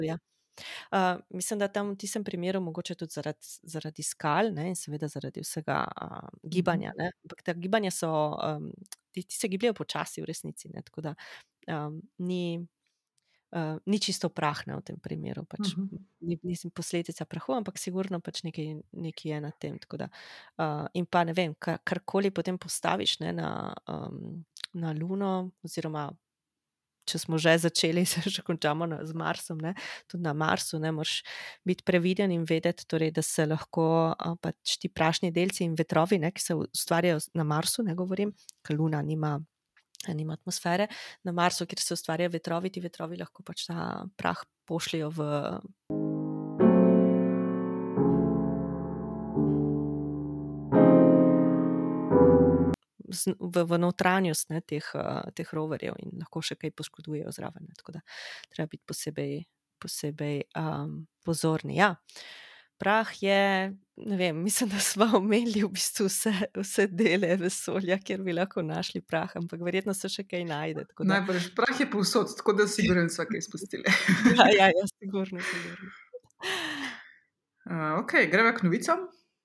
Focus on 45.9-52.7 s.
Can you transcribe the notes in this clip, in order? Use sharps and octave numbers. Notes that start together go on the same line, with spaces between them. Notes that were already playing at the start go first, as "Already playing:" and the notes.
Already playing: D#3 G#3 C4 D#4
A#2 F#3 A3 C4
D2 C#3 F3 A3
D2 D3 G3
C#3 F3 A3 C4 D#4
F2 C#3 E3 G3 B3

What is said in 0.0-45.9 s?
Ja. Uh, mislim, da tam v tistem primeru mogoče tudi zaradi, zaradi skal ne, in seveda zaradi vsega uh, gibanja. Ne. Ampak ta gibanja so, um, ti, ti se gibljajo počasi v resnici, ne, tako da um, ni. Uh, ni čisto prah ne, v tem primeru, pač Mhm. ni, nisem posledica prahu, ampak sigurno pač nekaj, nekaj je na tem. Da, uh, in pa ne vem, kar, karkoli potem postaviš ne, na, um, na Luno, oziroma če smo že začeli, se že končamo na, z Marsom, ne, tudi na Marsu, ne moraš biti previden in vedeti, torej, da se lahko a, pač ti prašni delci in vetrovi, ne, ki se ustvarjajo na Marsu, ne govorim, ker Luna nima. Nima atmosfere na Marsu, kjer se ustvarjajo vetrovi, ti vetrovi lahko pač ta prah pošljajo v,